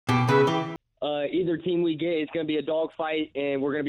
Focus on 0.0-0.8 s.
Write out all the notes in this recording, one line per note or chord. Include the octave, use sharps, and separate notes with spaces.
B2 G4
C#3 B4 E5
E3 G4